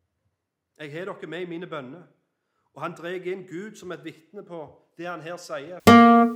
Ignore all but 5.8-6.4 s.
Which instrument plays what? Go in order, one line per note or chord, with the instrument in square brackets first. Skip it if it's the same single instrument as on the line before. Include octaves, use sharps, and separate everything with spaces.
[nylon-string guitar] A#3